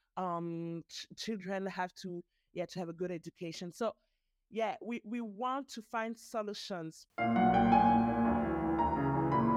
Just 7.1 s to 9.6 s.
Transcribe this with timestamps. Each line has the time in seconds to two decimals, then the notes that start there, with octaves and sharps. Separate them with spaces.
7.18 A#2 F5
7.36 B1 F#5
7.54 A#2 G5
7.72 A#2 G#5
7.89 A#2
8.07 A#2
8.25 D2
8.42 E3
8.61 E3
8.78 D2 A#5
8.96 C#3
9.14 E3
9.32 A#2 B5